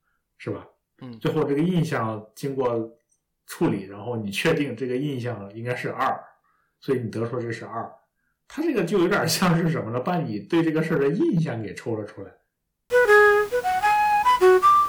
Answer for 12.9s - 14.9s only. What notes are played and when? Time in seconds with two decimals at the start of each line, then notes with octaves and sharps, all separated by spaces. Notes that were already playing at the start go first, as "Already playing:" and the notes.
12.91 B4
13.07 G#4
13.52 B4
13.63 F#5
13.82 G#5
14.25 B5
14.41 F#4
14.62 D6